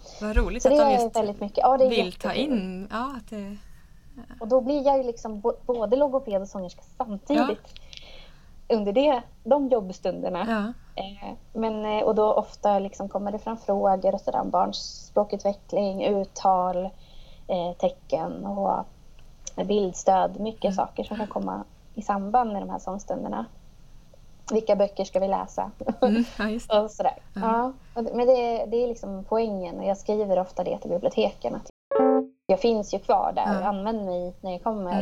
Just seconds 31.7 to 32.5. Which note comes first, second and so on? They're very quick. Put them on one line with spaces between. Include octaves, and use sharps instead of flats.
C#5 A4 C4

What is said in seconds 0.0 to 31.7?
Vad roligt så att de just väldigt mycket. Ja, det vill ta in... Ja, att det... Och då blir jag ju liksom både logoped och sångerska samtidigt. Ja. Under det, de jobbstunderna. Ja. Eh, men, eh, och då ofta liksom kommer det fram frågor och sådär barns språkutveckling, uttal, eh, tecken och bildstöd. Mycket mm. saker som kan komma i samband med de här sångstunderna vilka böcker ska vi läsa? Mm, ja, och sådär. Mm. Ja, men det, det är liksom poängen och jag skriver ofta det till biblioteken att